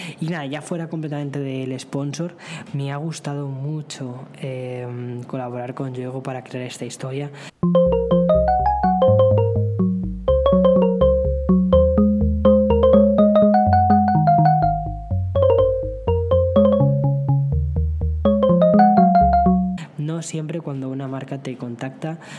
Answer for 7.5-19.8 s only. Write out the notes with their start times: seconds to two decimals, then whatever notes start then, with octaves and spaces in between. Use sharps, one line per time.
7.63 F3
7.75 C5
7.86 C2
7.92 A#4
8.11 F3 C5
8.29 D#5
8.35 C2
8.48 F#5
8.60 C2
8.66 G#5
8.83 F#3 F#5
9.02 C5
9.08 G#2
9.19 C5
9.31 G#2
9.38 A#4
9.56 G#2
9.79 F#3
10.04 G#1
10.28 C#2 C5
10.46 C#5
10.53 F#3
10.65 C5
10.76 F#3
10.82 A#4
11.01 C#2 C5
11.25 C#2
11.49 F#3
11.73 D#2 C5
11.98 G#3
12.21 D#2
12.45 G#3 C5
12.70 D#2 A#4
12.83 C5
12.93 G#3 C#5
13.18 G#3 D#5
13.35 D#5
13.42 G#3
13.54 F#5
13.67 F#2
13.73 F#5
13.90 G#3 F#5
14.08 F#5
14.15 D#3
14.27 F5
14.38 D#3
14.45 F#5
14.62 G#1 F5
14.86 G#1
15.11 F#2
15.35 F#2 C#5
15.42 C5
15.50 A#4
15.58 G#1 C5
15.83 G#1
16.07 F2 A#4
16.31 F2 C5
16.56 G#3 C#5
16.65 C5
16.72 C#5
16.80 C#3
17.04 C#3
17.29 C#3
17.52 D#2
17.76 D#2
18.01 D#2
18.25 G#3 C#5
18.43 C5
18.49 F3
18.62 D#5
18.74 G#3
18.79 F#5
18.97 F#3 F5
19.15 F5
19.21 C#2
19.33 F5
19.46 F#3